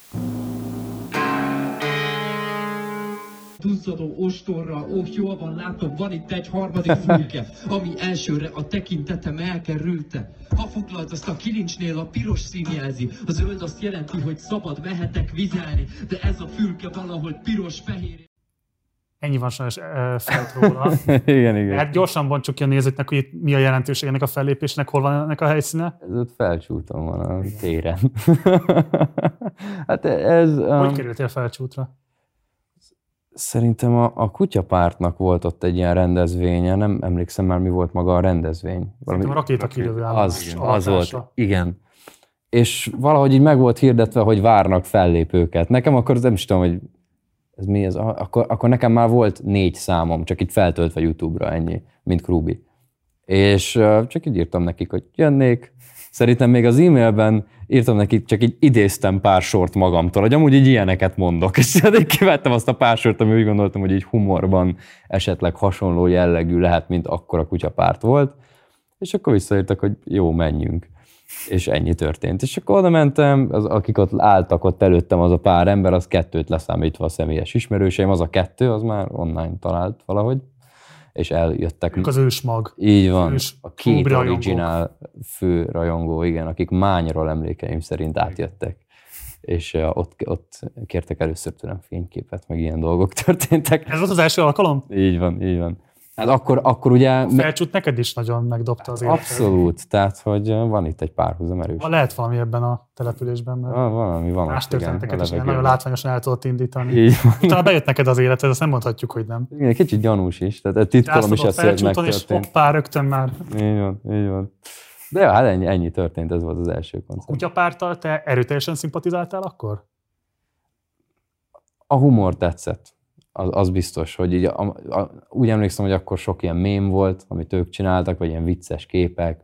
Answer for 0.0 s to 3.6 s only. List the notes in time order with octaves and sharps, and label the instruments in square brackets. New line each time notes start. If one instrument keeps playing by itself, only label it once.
[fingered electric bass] A1 A2 F3 B3
[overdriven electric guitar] C#2 [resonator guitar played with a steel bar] G#2 F#3 A3
[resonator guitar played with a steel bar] D3 [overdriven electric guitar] G#3 D#5